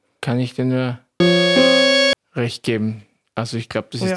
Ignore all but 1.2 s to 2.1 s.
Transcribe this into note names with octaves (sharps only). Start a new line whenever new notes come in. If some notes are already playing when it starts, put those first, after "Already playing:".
Already playing: F3 C#5
C4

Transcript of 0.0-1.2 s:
Kann ich dir nur